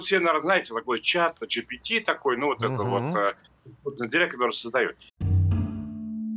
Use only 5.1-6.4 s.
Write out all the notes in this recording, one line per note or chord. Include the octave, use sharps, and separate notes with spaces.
F#2 D#3
A3 D4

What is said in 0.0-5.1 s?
все, наверное, знаете, такой чат GPT такой, ну, вот uh-huh. это вот, интеллект, который создает.